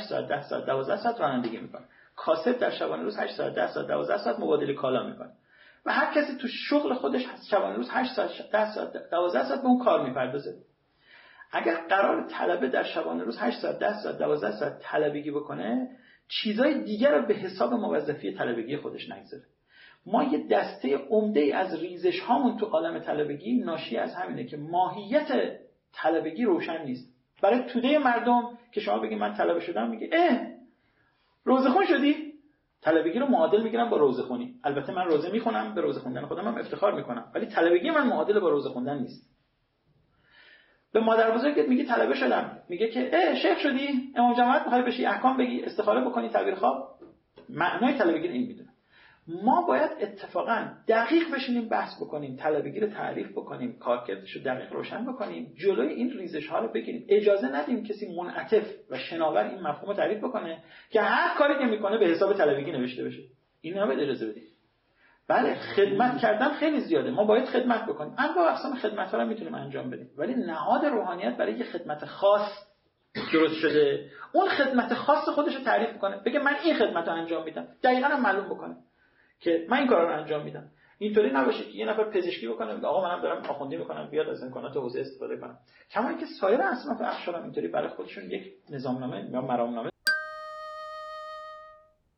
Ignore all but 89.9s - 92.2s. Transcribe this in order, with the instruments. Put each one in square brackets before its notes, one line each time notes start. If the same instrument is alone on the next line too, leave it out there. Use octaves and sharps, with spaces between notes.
[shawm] D#5 [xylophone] G6